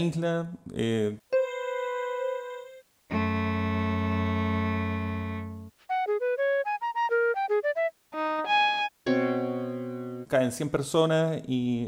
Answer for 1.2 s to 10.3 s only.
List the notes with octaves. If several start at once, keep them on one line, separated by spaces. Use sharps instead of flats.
B4 C5
F#2 A3
F#5
G#4
B4
C#5
G#5
A#5
A#5
A#4
G5
G#4
D5
E5
D#4
G#5
B2 C4 C#5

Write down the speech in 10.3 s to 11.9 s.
caen 100 personas y